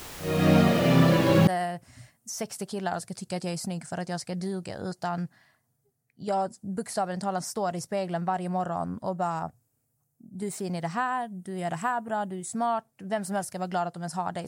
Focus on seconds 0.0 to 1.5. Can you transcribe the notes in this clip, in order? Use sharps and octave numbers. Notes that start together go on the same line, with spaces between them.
F#2 D#3 F#3 A#3 D#5
F2 C3 E3 D5
G#2 E3 G3 C#5